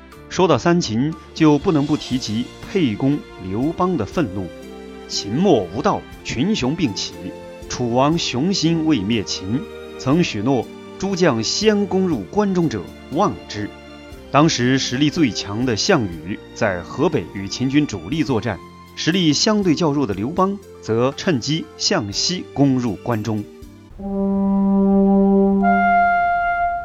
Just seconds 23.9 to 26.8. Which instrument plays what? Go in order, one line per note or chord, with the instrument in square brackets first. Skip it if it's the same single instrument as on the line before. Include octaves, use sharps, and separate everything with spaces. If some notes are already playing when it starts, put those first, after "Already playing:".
[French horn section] G3
[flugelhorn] F5